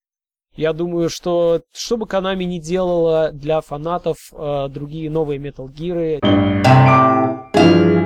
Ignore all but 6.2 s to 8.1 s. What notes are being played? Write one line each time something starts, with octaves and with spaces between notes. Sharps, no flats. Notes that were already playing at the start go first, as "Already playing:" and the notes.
A1 G2 G7
A2 C3
D6 D7
G2 E3 F3 G#4 F5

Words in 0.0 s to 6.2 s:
я думаю, что что бы Konami не делала для фанатов, э, другие новые Metal Gear,